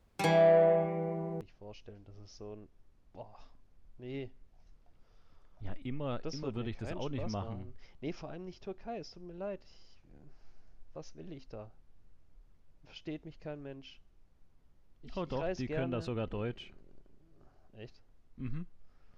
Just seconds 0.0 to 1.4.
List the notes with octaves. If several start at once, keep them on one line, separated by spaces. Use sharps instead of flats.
E3 G3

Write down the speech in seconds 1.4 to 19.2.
nicht vorstellen. Das ist so ein. Boah. Nee. Ja, immer, Das immer würde ich das auch nicht Spaß machen. Nee, vor allem nicht Türkei. Es tut mir leid. Ich, äh, was will ich da? Versteht mich kein Mensch. Ich, Oh doch, die können da gerne. sogar Deutsch. Echt? Mhm.